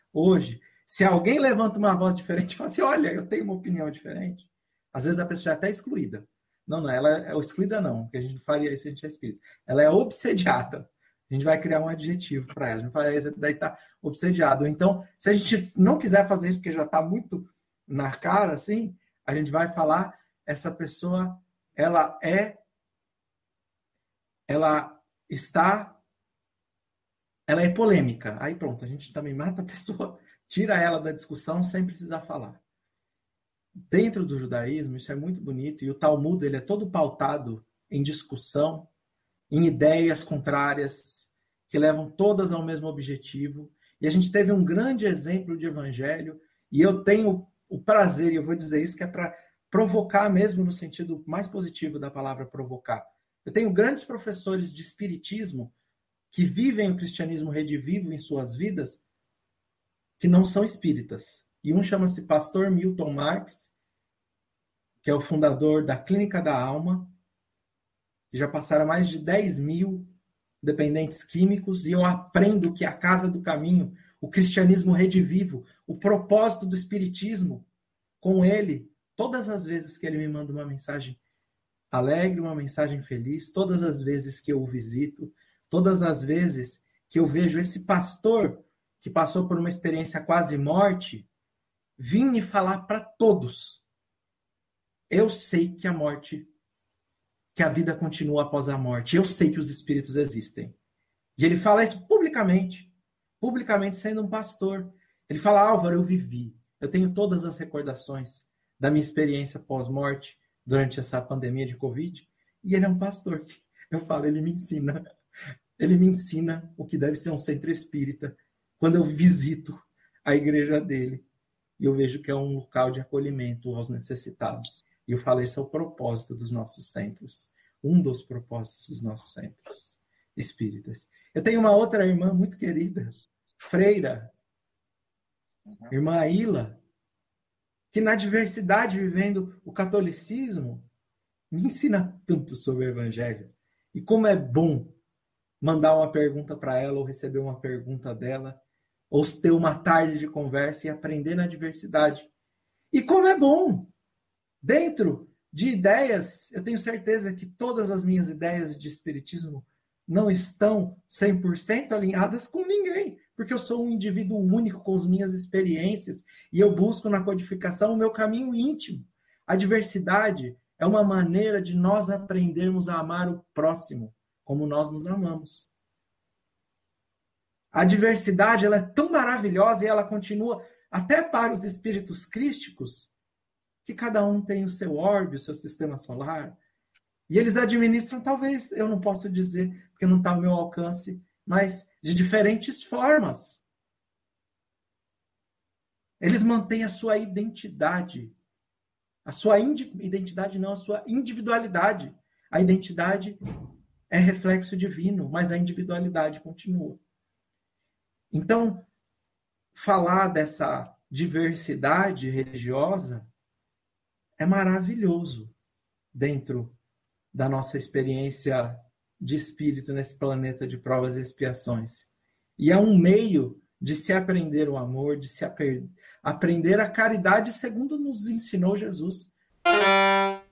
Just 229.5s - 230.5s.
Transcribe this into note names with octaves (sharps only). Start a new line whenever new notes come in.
F4
G#3
G3